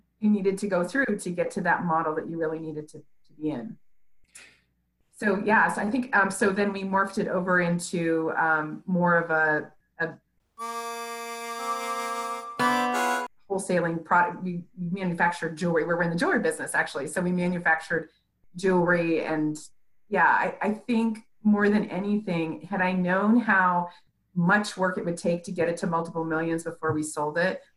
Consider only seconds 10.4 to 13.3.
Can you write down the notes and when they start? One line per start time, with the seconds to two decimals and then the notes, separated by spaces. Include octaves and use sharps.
10.60 A#3 D6
11.58 C4
12.59 B3 D4 C5 E5 D6
12.94 E4 F4 G#4 B4 C#5